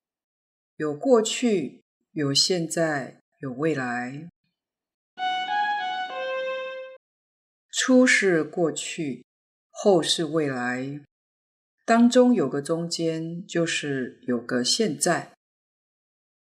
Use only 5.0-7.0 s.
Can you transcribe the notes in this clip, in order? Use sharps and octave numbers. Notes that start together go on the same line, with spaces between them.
F#5
G#5
F#5
C5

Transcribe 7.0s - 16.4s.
出是过去，后是未来，当中有个中间，就是有个现在。